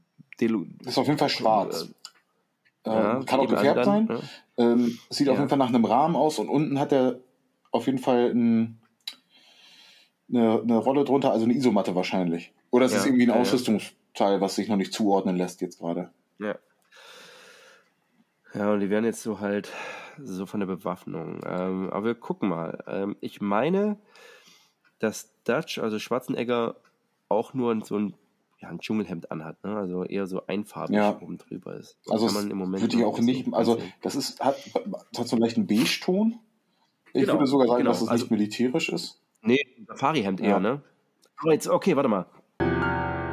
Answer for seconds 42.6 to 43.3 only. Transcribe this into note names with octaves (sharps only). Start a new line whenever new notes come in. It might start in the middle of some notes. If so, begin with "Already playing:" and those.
Already playing: E2 C3 F3 F#6 G#6
F6